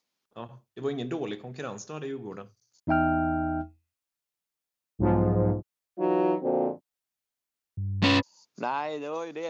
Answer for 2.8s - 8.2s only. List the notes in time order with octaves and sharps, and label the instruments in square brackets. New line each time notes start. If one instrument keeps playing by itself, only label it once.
[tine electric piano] E2 D#4 E5 G5 F6
[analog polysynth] B1 G#2 F3
[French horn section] E3 F#3 D#4 F4 F#4
F2 A#2 D3 C4 F#4
[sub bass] G2
[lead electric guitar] C#4 B4